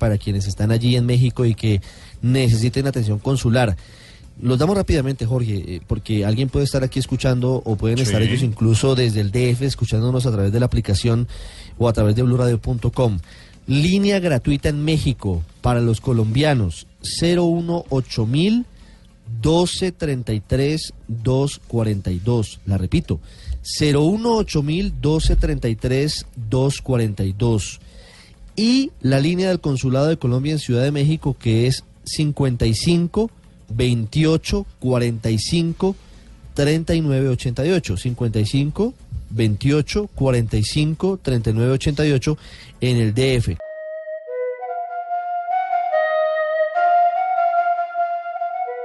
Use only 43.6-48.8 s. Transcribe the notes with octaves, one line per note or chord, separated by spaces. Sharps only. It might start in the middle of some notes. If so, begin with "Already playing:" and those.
Already playing: D#5
B4
F#5
F5
F5
F5
F#5
F5
D#5
F5
F#5
F5
F5
F5
F5
F#5
F5
F#5
B4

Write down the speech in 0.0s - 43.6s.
para quienes están allí en México y que necesiten atención consular. Los damos rápidamente, Jorge, eh, porque alguien puede estar aquí escuchando o pueden Sí. estar ellos incluso desde el DF escuchándonos a través de la aplicación o a través de bluradio.com. Línea gratuita en México para los colombianos 018 mil 1233 242. La repito, 018 mil 1233 242. Y la línea del Consulado de Colombia en Ciudad de México que es 55 28 45 3988 55 28 45 39 88 en el DF.